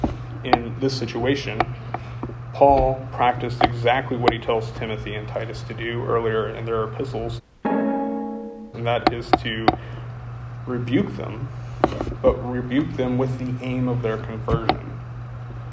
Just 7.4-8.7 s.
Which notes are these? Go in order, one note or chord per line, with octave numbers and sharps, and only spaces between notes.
A3 C#4 D#4 A#4 C#5 G#5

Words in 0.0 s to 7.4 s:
in this situation, Paul practiced exactly what he tells Timothy and Titus to do earlier in their epistles,